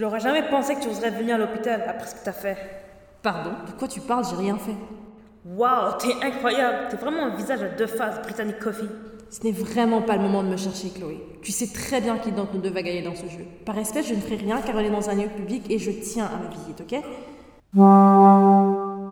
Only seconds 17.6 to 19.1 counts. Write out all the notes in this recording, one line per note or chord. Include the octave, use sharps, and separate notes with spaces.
G3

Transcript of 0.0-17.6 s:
n'aurais jamais pensé que tu oserais venir à l'hôpital après ce que t'as fait. Pardon De quoi tu parles J'ai rien fait. Waouh, t'es incroyable. T'es vraiment un visage à deux faces, Britannic Coffee. Ce n'est vraiment pas le moment de me chercher, Chloé. Tu sais très bien qui d'entre nous deux va gagner dans ce jeu. Par respect, je ne ferai rien car on est dans un lieu public et je tiens à ma visite, ok?